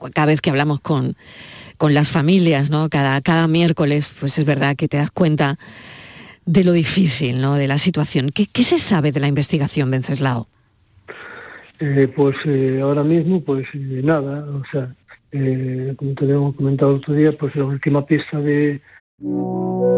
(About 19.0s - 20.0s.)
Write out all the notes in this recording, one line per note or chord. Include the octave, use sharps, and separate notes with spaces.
B1 B2 F#3 D4
E4
B4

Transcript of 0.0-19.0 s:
cada vez que hablamos con, con las familias, ¿no? Cada, cada miércoles, pues es verdad que te das cuenta de lo difícil, ¿no? De la situación. ¿Qué, qué se sabe de la investigación, Venceslao? Eh, pues eh, ahora mismo, pues nada, o sea, como te habíamos comentado el otro día, pues la última pista de,